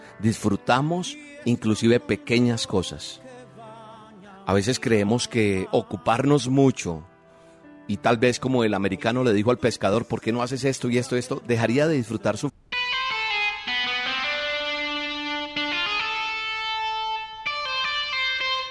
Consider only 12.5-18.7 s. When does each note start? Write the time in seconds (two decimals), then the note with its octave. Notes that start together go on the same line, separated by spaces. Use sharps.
12.73 B4
12.92 C5
13.11 A4
13.30 G#4
13.68 B3
13.87 B3
14.06 C4
14.24 D4
15.57 D4
15.72 F4
15.86 G#4
15.99 A4
17.47 D5
17.65 C5
17.84 D5
18.13 C5
18.41 C5